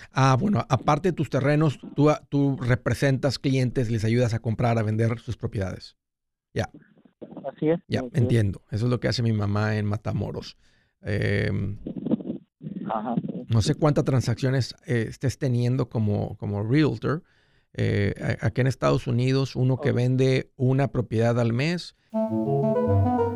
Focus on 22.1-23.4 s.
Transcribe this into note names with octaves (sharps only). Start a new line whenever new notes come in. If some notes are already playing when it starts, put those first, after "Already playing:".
A3
A2
C#3
A3
B4
G2
B3
A#4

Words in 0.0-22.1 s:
Ah bueno aparte de tus terrenos tú tú representas clientes les ayudas a comprar a vender sus propiedades. Ya. Así es. Ya entiendo. Eso es lo que hace mi mamá en Matamoros. Em, Ajá, no sé cuántas transacciones eh, estés teniendo como como realtor eh, aquí en Estados Unidos uno que vende una propiedad al mes